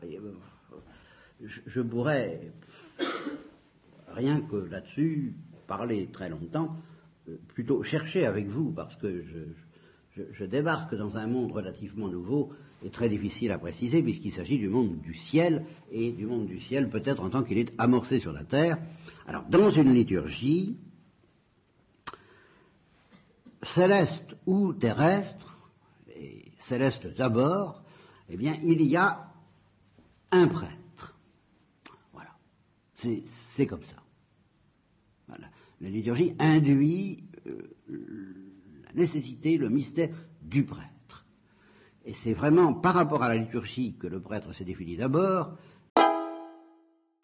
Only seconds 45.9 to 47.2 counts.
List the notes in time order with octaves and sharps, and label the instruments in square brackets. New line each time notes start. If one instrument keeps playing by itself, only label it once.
[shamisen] E4 G#4 G5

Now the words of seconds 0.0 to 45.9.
Euh, je pourrais rien que là-dessus, parler très longtemps, euh, plutôt chercher avec vous, parce que je, débarque dans un monde relativement nouveau et très difficile à préciser, puisqu'il s'agit du monde du ciel, et du monde du ciel peut-être en tant qu'il est amorcé sur la terre. Alors, dans une liturgie, céleste ou terrestre, et céleste d'abord, eh bien, il y a un prêtre. Voilà. C'est comme ça. La liturgie induit euh, la nécessité, le mystère du prêtre. Et c'est vraiment par rapport à la liturgie que le prêtre s'est défini d'abord,